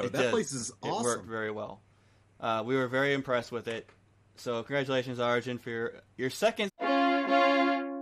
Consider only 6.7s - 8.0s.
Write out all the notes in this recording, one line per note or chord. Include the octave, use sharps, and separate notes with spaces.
C#4 F4
C#4 F4